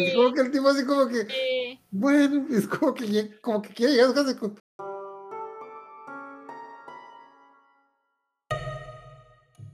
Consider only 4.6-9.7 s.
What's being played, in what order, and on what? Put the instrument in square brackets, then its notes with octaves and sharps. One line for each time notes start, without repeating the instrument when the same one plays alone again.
[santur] G3
A4
D6
C#4
A#5
B5
[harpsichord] D#5